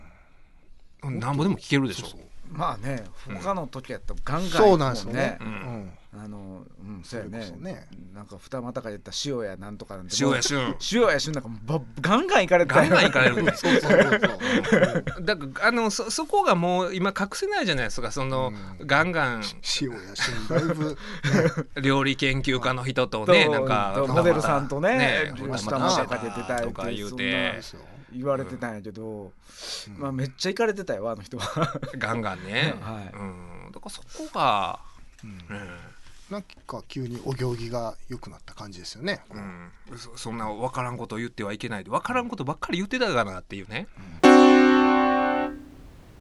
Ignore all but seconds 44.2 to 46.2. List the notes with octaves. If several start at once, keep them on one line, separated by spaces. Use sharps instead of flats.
C4 D4 F#4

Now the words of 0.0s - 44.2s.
うん。なん。ぼでも聞けるでしょ。そうそうまあね他の時やったらガンガンそうなんですよね。ううん。んあのうんそうやね。ね。なんか二股から言った塩やなんとかなんて塩や旬。塩や旬なんかばガンガン行かれてガンガン行かれる。そうそうそうそう。だからあのそそこがもう今隠せないじゃないですか。その、うん。ガンガン。塩やしだいぶ料理研究家の人とねとなんかとモデルさんとねね下下ままかかけてたとか言うそんてなですよ言われてたんやけど、まあめっちゃ行かれてたよあの人は。ガンガンね、 はい。うん、だからそこが、うん。なんか急にお行儀が良くなった感じですよね、うん、そそんな分からんことを言ってはいけないで分からんことばっかり言ってたかなっていうね、